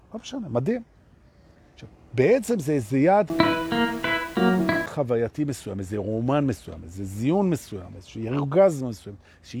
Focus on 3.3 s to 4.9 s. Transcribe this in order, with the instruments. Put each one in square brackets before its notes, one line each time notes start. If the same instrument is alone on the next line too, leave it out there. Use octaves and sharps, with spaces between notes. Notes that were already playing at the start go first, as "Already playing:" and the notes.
Already playing: [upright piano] E3
[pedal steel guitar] E4 B4
A#3
E4 B4
[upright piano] F#3 [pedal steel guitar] A#3
[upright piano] E3
[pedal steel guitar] E4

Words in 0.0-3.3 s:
לא משנה, מדהים. בעצם זה איזה יעד